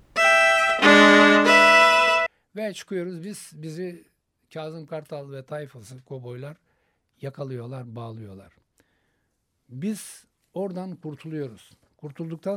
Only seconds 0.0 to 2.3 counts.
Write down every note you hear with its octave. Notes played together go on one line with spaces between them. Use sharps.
E5 G5
G#3 D4
B4 E5